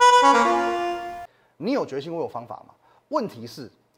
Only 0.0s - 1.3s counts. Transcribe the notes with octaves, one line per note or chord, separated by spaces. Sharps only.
B4
B4
C#4
A#3
F4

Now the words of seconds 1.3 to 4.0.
你有决心，我有方法嘛。问题是，